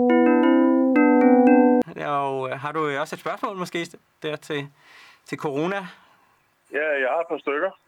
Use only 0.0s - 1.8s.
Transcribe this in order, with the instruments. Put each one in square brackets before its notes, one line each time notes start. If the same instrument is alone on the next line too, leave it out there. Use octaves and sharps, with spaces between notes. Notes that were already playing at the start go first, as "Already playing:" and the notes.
Already playing: [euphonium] B3
[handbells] E4
D4
[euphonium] C4 [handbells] E4
[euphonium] B3 [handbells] D4
[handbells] C4
D4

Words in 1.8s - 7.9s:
Og øh, har du også et spørgsmål måske der til, til corona? Ja, jeg har et par stykker.